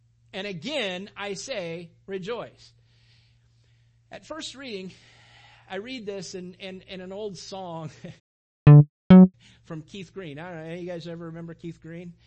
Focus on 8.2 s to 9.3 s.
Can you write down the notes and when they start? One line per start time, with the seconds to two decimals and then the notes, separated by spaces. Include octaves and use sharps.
8.67 D3
9.10 F#3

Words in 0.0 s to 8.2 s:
And again, I say, rejoice. At first reading, I read this in, in, in, an old song